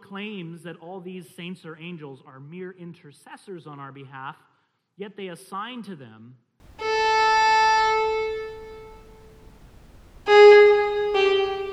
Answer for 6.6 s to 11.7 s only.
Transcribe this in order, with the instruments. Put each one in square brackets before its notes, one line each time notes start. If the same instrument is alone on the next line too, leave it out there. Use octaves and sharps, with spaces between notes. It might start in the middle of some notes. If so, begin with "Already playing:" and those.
[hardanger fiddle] A4
G#4
G4